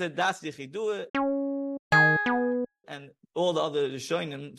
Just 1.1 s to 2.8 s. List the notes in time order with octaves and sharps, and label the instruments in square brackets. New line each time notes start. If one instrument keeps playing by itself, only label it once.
[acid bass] C#4
[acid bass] D#3 [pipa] G#4
[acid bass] B3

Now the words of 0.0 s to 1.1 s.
a das yichidua,